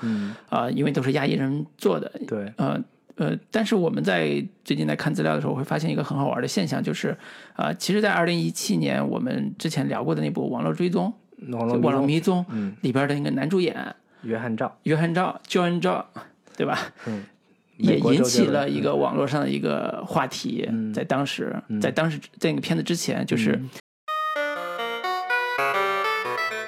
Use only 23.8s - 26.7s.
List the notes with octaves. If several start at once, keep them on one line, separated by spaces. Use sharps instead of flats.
D#5
D4
F3
A#3
F#4
B4
C#3
G3
A4
B2
E5
A3